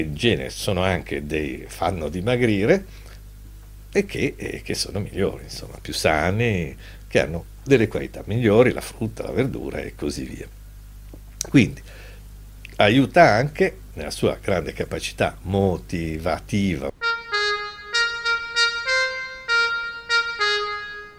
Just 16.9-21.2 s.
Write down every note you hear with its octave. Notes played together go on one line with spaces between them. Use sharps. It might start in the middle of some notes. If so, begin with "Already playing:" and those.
A#4
G#4
A#4
A#4
A#4
C5
A#4
A#4
G#4